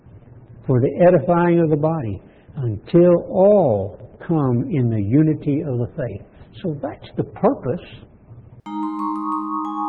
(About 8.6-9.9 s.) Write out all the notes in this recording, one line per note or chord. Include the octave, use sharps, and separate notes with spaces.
G#3 D#4 A#5
C6
C#6
D#6
C#6
G#5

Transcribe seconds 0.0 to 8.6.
for the edifying of the body, until all come in the unity of the faith. So that's the purpose.